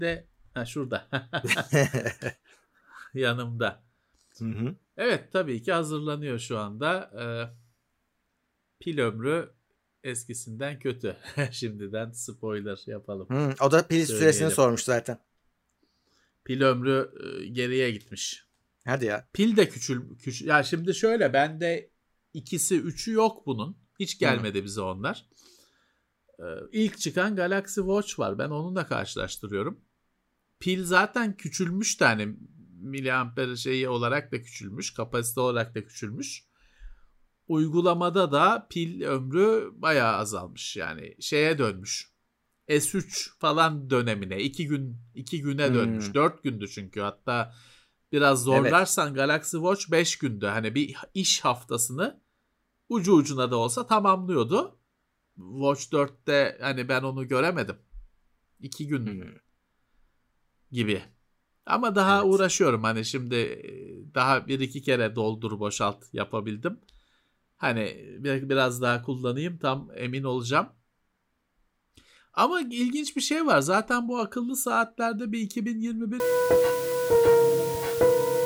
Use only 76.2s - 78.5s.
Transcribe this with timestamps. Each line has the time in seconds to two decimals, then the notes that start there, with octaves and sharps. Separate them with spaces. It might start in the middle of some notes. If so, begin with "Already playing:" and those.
Already playing: B4
76.51 B4
77.10 A#4
77.25 A#4
78.01 B4